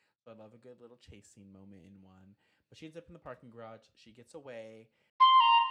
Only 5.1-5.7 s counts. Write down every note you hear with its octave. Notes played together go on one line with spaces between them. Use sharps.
C6
A#5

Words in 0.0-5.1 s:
So I love a good little chase scene moment in one. But she ends up in the parking garage. She gets away.